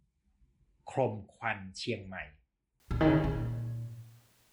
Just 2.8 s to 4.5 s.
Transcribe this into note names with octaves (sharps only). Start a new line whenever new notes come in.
A#2
D#3
C#3
A#2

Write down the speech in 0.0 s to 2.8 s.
ครมควันเชียงใหม่